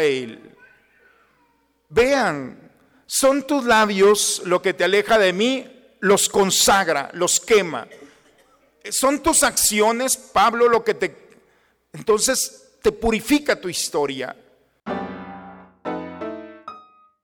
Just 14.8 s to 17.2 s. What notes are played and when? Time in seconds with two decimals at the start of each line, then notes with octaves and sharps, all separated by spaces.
14.86 C2 F#2 A3 B3 G4 D5
15.85 F2 D#4 A4 B4 F#5
16.21 A3 D#4 E4
16.68 D#6